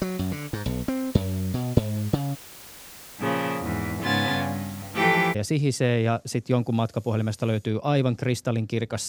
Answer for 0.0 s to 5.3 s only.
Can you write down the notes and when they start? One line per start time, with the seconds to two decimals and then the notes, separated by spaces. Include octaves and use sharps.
0.02 F#3
0.19 F#2
0.32 D3
0.53 G#2
0.66 B1
0.88 C4
1.15 F#2
1.54 B2
1.77 G#2
2.13 C#3
3.19 A#2 C#3 F3
3.60 E2 G#2
4.02 G#2 C#3 B3 F4 G#5 A6
4.31 G2
4.94 E3 F3 A3 G4 A4 G5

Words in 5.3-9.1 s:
ja sihisee ja sitten jonkun matkapuhelimesta löytyy aivan kristallinkirkas